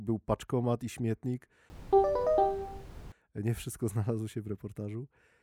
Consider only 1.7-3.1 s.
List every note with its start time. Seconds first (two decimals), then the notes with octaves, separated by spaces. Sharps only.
1.93 G4
2.04 D5
2.15 B4
2.27 D#5
2.38 G4